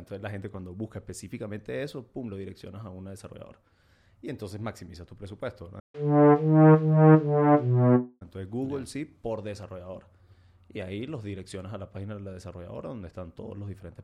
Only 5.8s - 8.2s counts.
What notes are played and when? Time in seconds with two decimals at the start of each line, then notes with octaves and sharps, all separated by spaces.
5.97 D3
6.37 D#3
6.77 D#3
7.18 D3
7.58 B2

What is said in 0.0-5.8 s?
Entonces la gente cuando busca específicamente eso, pum, lo direccionas a una desarrolladora. Y entonces maximiza tu presupuesto, ¿no?